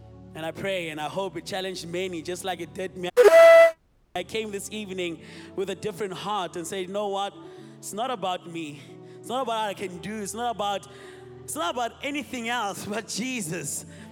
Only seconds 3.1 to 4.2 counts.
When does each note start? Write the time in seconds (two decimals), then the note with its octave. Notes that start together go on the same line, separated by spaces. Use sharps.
3.17 B4
3.24 G#4
3.31 E5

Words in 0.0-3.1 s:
And I pray and I hope it challenged many, just like it did me.